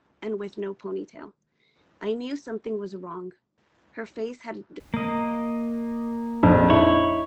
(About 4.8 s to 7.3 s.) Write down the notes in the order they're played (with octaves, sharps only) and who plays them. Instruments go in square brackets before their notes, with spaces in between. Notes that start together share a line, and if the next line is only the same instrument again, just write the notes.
[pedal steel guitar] A#3 D#5
[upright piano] A#1 F2
[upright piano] D#4 E4 [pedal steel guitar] C#5 B5 C#6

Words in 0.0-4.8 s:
and with no ponytail. I knew something was wrong. Her face had